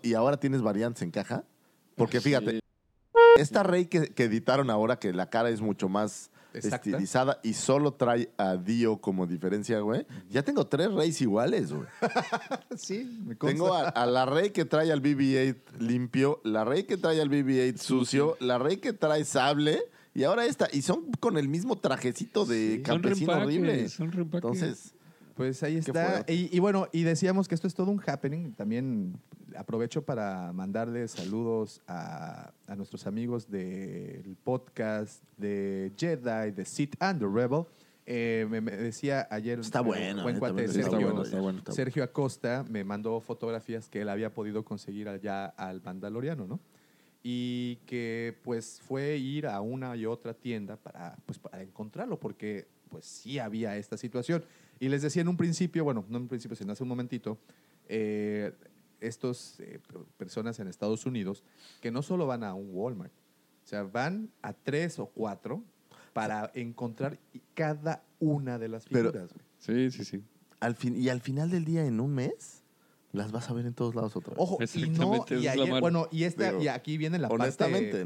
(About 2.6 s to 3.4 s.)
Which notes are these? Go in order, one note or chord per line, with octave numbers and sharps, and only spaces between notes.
A#4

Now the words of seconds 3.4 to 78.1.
esta Rey que, que editaron ahora, que la cara es mucho más Exacta. estilizada y solo trae a Dio como diferencia, güey. Ya tengo tres Reyes iguales, güey. Sí, me consta. Tengo a, a la Rey que trae al BB-8 limpio, la Rey que trae al BB-8 sucio, la Rey que trae sable y ahora esta. Y son con el mismo trajecito de campesino horrible. son. Entonces, Pues ahí está. Y, y bueno, y decíamos que esto es todo un happening. También aprovecho para mandarle saludos a, a nuestros amigos del podcast de Jedi, de Sith and the Rebel. Eh, me, me decía ayer Está bueno, buen eh, cuate está Sergio, bueno, está bueno, está. Sergio Acosta me mandó fotografías que él había podido conseguir allá al Mandaloriano, ¿no? Y que pues fue ir a una y otra tienda para, pues, para encontrarlo, porque pues sí había esta situación. Y les decía en un principio, bueno, no en un principio, sino hace un momentito, eh, estos eh, personas en Estados Unidos que no solo van a un Walmart, o sea, van a tres o cuatro para encontrar cada una de las Pero- figuras. Sí, sí, sí. al fin, y al final del día, en un mes, las vas a ver en todos lados otra vez. Ojo, y no, y ayer- bueno, y, esta, Digo, y aquí viene la honestamente, parte,